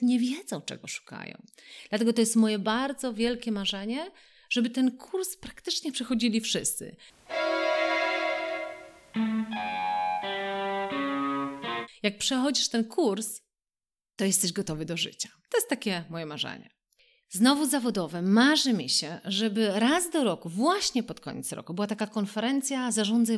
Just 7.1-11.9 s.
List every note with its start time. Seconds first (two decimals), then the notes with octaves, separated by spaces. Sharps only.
7.31 E4 F#4 C#5 D#5 F5
9.16 A3
9.53 F#5 G#5
10.23 G3
10.92 C#3
11.64 A#3 F4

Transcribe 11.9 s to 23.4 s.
Jak przechodzisz ten kurs, to jesteś gotowy do życia. To jest takie moje marzenie. Znowu zawodowe. Marzy mi się, żeby raz do roku, właśnie pod koniec roku, była taka konferencja Zarządzaj